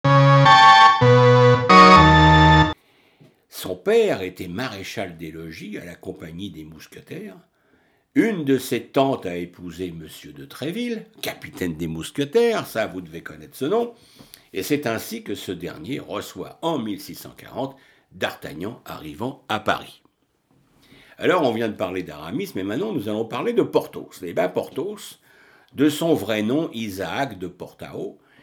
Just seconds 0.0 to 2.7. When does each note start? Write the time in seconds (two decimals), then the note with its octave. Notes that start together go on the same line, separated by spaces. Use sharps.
0.05 C#3
0.45 G5 A5 C#6
1.01 B2
1.70 F#3 D#4 A#4 C#5 C#6 D#6
1.96 D#2 A5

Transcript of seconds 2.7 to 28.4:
Son père était maréchal des logis à la compagnie des mousquetaires. Une de ses tantes a épousé M. de Tréville, capitaine des mousquetaires, ça vous devez connaître ce nom, et c'est ainsi que ce dernier reçoit en 1640 D'Artagnan arrivant à Paris. Alors on vient de parler d'Aramis, mais maintenant nous allons parler de Porthos. Eh bien Porthos, de son vrai nom Isaac de Portao,